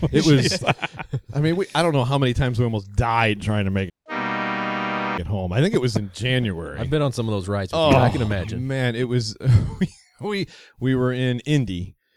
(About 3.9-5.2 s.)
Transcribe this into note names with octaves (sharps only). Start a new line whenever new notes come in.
B2 G3 A#3 D#4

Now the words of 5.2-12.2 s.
it home. I think it was in January. I've been on some of those rides. Oh. I can imagine. Oh, Man, it was we we, we were in Indy